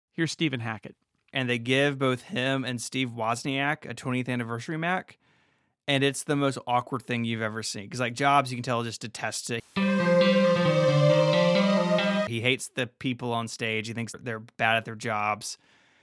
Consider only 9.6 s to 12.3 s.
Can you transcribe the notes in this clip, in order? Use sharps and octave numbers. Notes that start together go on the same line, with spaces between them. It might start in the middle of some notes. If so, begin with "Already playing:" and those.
G3 C5
F3
G3
F3
F3
D#3 D5
D3
D#3
F3
G3 D#5
F3
G3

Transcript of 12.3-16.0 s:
He hates the people on stage. He thinks they're bad at their jobs.